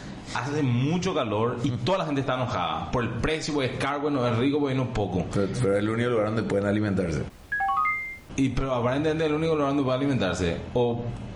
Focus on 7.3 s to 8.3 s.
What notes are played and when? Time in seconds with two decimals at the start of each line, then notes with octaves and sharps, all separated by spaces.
7.52 G#6
7.60 G5
7.68 C#6
7.77 D#6
7.85 C7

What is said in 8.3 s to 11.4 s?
Y pero aparentemente el único lugar donde puede alimentarse o